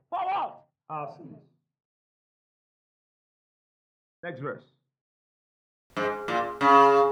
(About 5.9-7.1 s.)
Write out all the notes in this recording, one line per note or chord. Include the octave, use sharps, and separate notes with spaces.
G#2
A#2
C#3